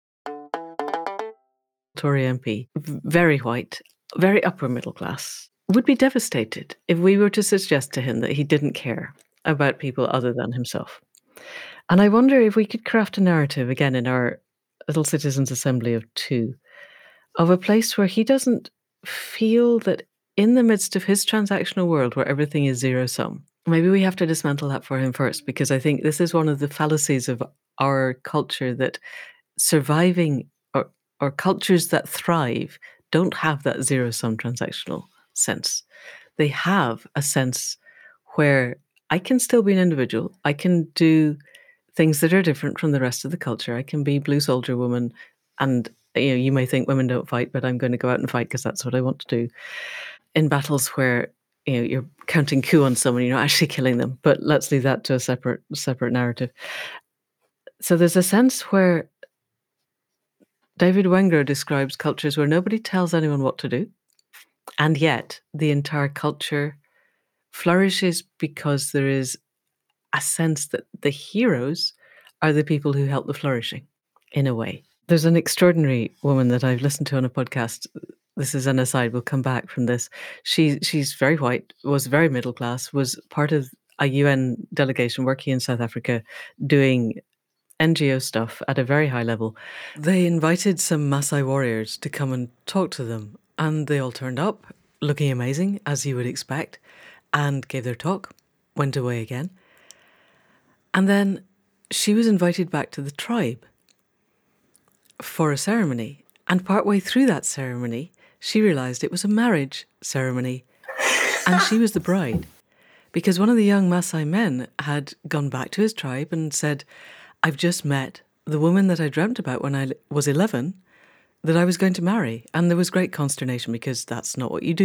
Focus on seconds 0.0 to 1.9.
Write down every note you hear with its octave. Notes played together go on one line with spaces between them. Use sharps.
D3
E3
D3
G3
E3
G3
A3